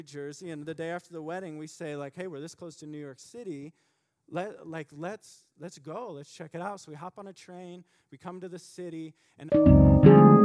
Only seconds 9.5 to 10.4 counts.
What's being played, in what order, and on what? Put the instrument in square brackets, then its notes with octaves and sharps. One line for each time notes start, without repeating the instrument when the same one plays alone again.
[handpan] D#4 D5
[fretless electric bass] C#2 F#2 [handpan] C4
[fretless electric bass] D3 F3 [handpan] G3 C4 G#4
[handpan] G#3 A3